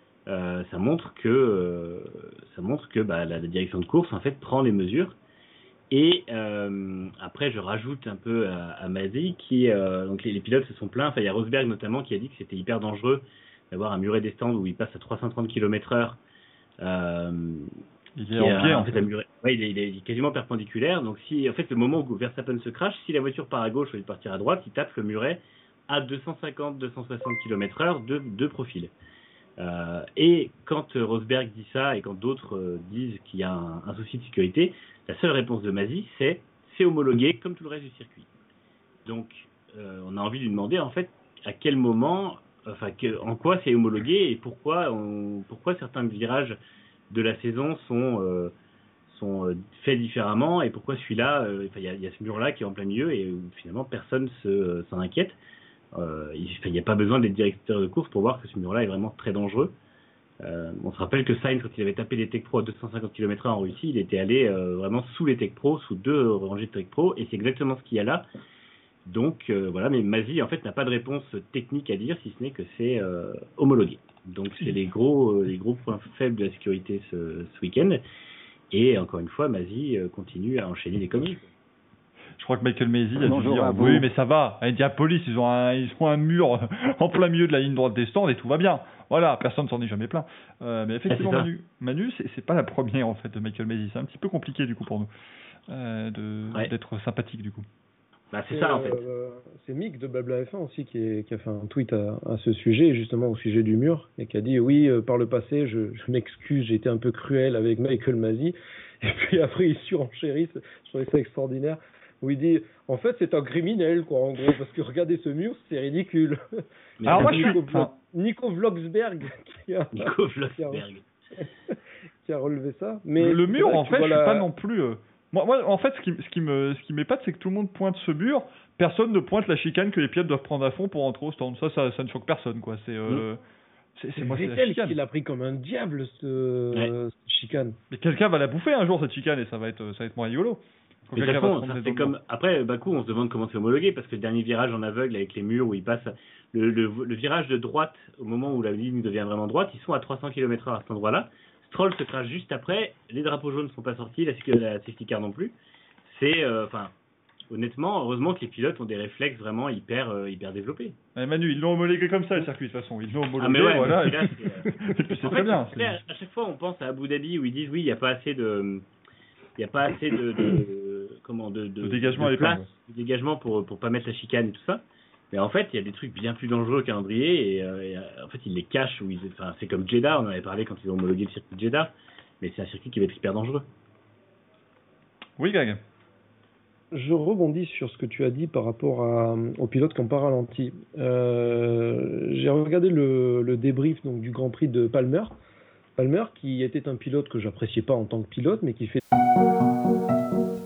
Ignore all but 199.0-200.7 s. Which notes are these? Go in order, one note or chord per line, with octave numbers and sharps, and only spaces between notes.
B2 F#5
F#3 A#3
B2
F#3 A#3
B2 E5
F#3 A#3